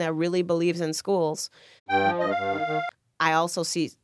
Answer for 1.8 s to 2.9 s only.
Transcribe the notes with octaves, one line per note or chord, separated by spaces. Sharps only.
G2 G5
F3
G2 D#5
F5
G2
D#3
D#3